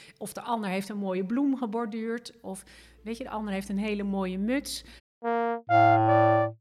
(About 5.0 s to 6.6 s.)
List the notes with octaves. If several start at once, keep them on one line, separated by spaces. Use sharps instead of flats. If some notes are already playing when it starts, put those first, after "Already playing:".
A#3
A2 F5
D5